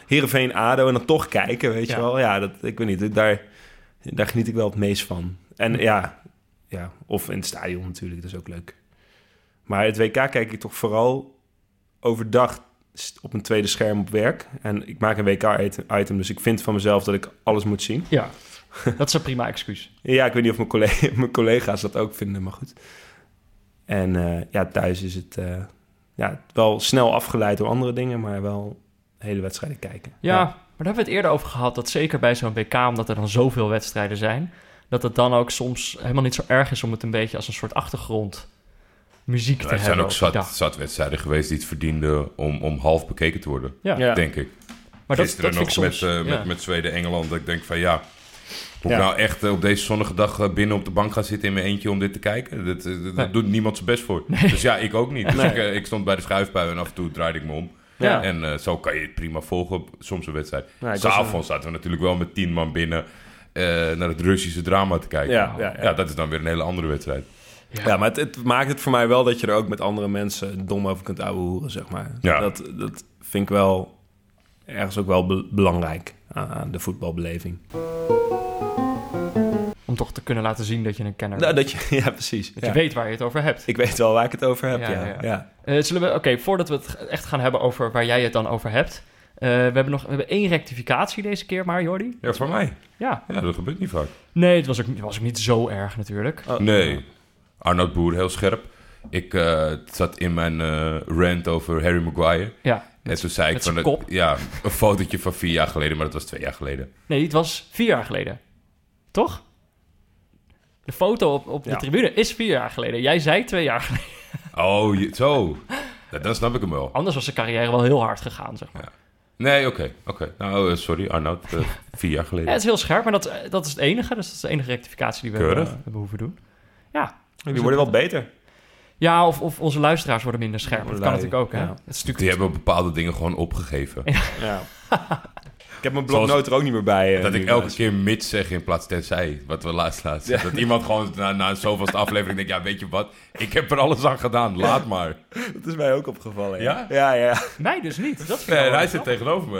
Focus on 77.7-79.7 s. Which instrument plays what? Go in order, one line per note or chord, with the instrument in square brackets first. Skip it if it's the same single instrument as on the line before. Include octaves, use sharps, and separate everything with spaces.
[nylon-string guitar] E3
A#4
F#4
G#4
C4
C#4
F3
A3
G#3